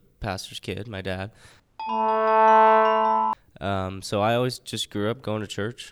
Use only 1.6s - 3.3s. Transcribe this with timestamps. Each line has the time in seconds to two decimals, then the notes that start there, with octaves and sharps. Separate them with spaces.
1.80 A5
1.89 A3 B5
2.08 A5
2.27 A5
2.48 C6
2.67 B5
2.85 B5
3.05 B5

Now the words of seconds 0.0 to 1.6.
pastor's kid. My dad.